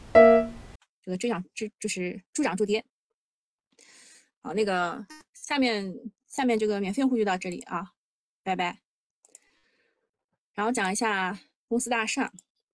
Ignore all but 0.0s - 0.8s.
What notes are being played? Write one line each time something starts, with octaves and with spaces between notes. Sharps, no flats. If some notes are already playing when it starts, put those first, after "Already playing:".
A#3 E5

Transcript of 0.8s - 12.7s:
这个追涨助就是助涨助跌。好，那个下面下面这个免费用户就到这里啊，拜拜。然后讲一下公司大厦，